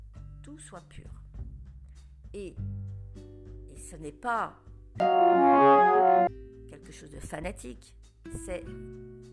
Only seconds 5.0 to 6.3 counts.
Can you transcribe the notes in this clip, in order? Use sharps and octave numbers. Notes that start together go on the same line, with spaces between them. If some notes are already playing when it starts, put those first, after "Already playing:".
Already playing: F#3 D#5 F5
F4
C#4
G#4
F#3
F4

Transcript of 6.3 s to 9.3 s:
quelque chose de fanatique, c'est,